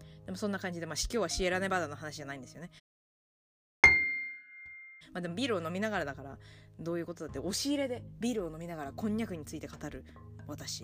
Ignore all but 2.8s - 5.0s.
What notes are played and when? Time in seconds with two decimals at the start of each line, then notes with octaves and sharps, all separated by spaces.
3.84 C7